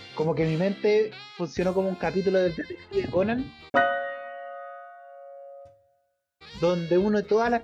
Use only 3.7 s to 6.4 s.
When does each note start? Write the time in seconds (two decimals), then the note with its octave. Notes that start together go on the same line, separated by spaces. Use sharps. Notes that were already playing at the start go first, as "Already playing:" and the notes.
3.74 C#5 F5 D#6 F#6 A#6